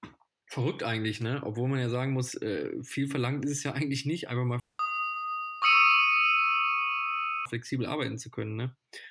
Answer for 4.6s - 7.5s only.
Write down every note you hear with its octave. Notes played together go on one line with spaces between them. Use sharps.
D#6
C#6 D#6 E6 C#7 D#7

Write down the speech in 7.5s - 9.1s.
flexibel arbeiten zu können, ne?